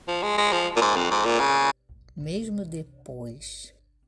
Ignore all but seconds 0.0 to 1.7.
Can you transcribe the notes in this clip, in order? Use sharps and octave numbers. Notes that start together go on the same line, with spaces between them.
F3
G#3
G#3
F3
A#2
G#2
F2
G#2
A#2
C#3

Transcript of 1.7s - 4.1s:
Mesmo depois